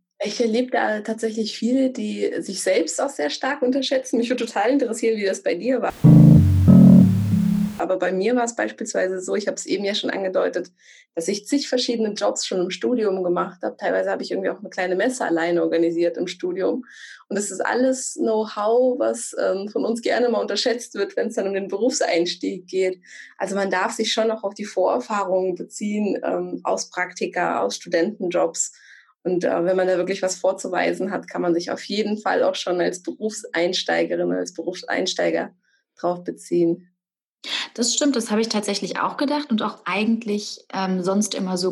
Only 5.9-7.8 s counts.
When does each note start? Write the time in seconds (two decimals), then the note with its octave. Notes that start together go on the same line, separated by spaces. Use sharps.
6.04 C#3 E3 A3 D4
6.36 F#2
6.68 C#3 F#3 A3 C4
7.00 G#2
7.32 F3 G#3